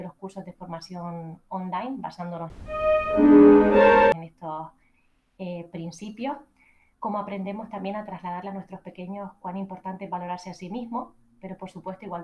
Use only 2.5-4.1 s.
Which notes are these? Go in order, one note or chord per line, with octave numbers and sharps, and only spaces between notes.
D#5
G#3 B3 D4 D#4 G#4
A#4 C5 C#5 A5 A#5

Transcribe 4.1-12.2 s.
en estos eh, principios, como aprendemos también a trasladarle a nuestros pequeños cuán importante es valorarse a sí mismo, pero por supuesto igual